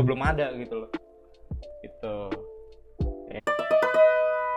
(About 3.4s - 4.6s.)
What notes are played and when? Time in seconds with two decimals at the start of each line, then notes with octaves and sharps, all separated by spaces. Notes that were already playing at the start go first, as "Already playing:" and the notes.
3.47 D5
3.59 E5
3.71 D#5
3.82 B4
3.94 D#5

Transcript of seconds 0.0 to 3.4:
belum ada gitu loh. Gitu. Ya,